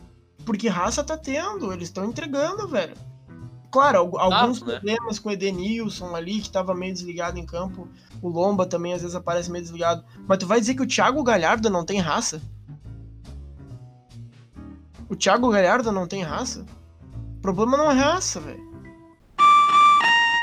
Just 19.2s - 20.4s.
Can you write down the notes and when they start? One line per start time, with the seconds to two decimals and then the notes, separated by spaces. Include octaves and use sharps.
19.39 D6
19.71 D6
20.02 A#5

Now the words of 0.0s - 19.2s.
Porque raça tá tendo, eles estão entregando, velho. Claro, alguns né? problemas com o Edenilson ali, que tava meio desligado em campo. O Lomba também às vezes aparece meio desligado. Mas tu vai dizer que o Thiago Galhardo não tem raça? O Thiago Galhardo não tem raça? O problema não é raça, velho.